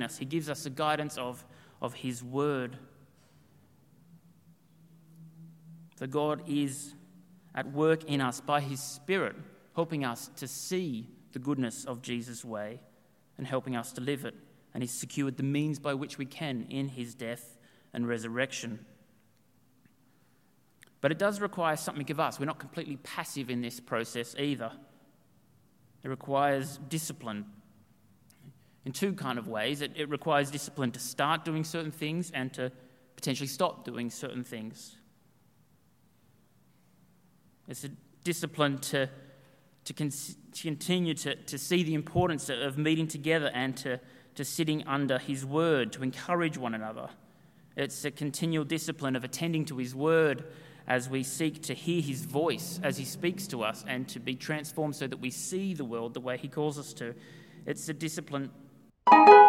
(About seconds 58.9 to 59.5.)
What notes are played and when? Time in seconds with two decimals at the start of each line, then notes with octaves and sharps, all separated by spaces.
59.07 B5
59.12 D#4 G#5
59.26 G#4 B4 G#5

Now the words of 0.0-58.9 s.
us. He gives us the guidance of, of His Word. For God is at work in us by His Spirit, helping us to see the goodness of Jesus' way and helping us to live it. And He's secured the means by which we can in His death and resurrection. But it does require something of us. We're not completely passive in this process either. It requires discipline in two kind of ways. It, it requires discipline to start doing certain things and to potentially stop doing certain things. It's a discipline to, to, con- to continue to, to see the importance of meeting together and to, to sitting under His word, to encourage one another. It's a continual discipline of attending to His word as we seek to hear His voice as He speaks to us and to be transformed so that we see the world the way He calls us to. It's the discipline